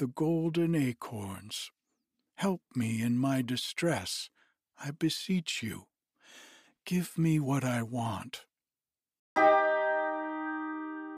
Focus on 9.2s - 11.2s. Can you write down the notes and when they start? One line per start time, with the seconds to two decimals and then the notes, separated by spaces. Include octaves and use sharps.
9.36 D#4 G4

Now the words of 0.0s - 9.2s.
the golden acorns, Help me in my distress, I beseech you. Give me what I want.